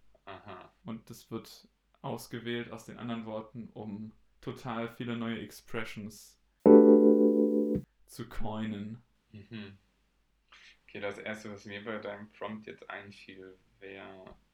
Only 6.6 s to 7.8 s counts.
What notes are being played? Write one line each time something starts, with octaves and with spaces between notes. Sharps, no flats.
A3 D4 F#4 G4 A4 B4